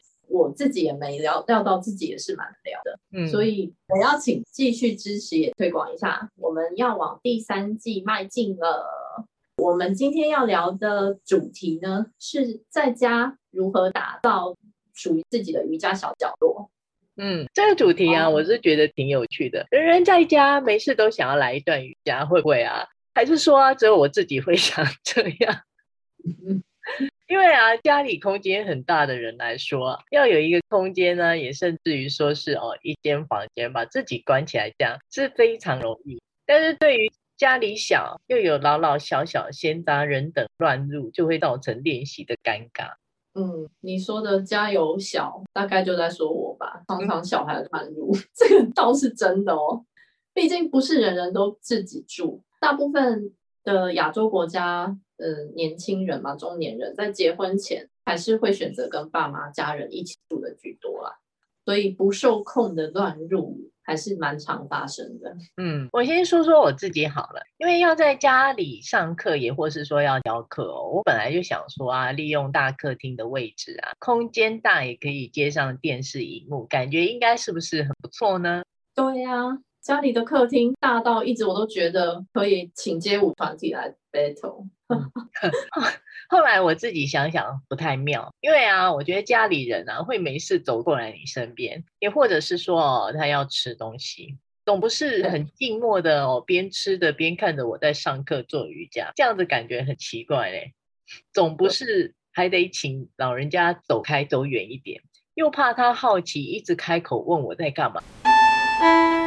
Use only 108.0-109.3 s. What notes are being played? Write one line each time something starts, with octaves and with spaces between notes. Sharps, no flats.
A5
E4